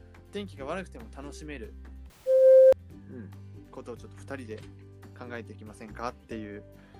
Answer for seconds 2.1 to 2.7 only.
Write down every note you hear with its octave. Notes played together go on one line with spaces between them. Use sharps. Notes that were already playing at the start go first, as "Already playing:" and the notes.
C5